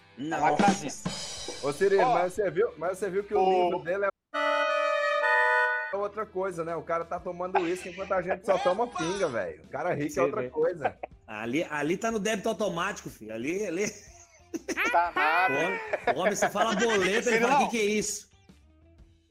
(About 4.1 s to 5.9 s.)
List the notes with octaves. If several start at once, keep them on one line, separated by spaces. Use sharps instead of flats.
D4 D#5 E5 F#6
D5
B4 D#5 A5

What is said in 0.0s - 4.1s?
Nossa. Ô, Cirilo, oh, mas, você viu, mas você viu que o oh, livro dele é